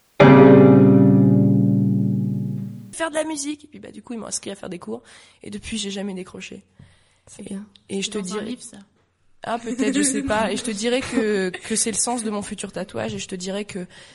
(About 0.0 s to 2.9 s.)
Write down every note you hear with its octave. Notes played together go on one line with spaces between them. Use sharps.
A#2 C#3 G3 C4 D4 G#4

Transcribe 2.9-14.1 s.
faire de la musique. Et puis, bah, du coup, ils m'ont inscrit à faire des cours. Et depuis, j'ai jamais décroché. C'est bien. Et je te ça. ah peut-être, je sais pas. Et je te dirais que que c'est le sens de mon futur tatouage. Et je te dirais que